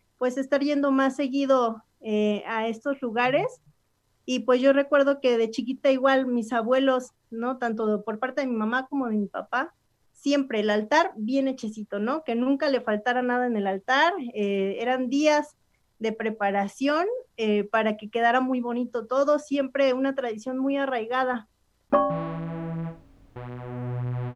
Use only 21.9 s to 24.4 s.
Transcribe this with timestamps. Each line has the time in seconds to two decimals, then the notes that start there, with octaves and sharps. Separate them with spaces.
21.93 C#4 D5 C#6
22.10 E3
23.36 B2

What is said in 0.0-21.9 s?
pues estar yendo más seguido eh, a estos lugares. Y pues yo recuerdo que de chiquita igual mis abuelos, ¿no? Tanto por parte de mi mamá como de mi papá, siempre el altar bien hechecito, ¿no? Que nunca le faltara nada en el altar. Eh, eran días de preparación eh, para que quedara muy bonito todo, siempre una tradición muy arraigada.